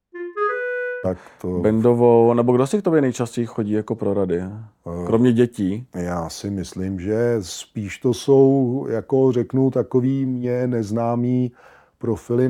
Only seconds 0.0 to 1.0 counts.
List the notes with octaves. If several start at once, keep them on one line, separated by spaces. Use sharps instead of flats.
F4
G#4
B4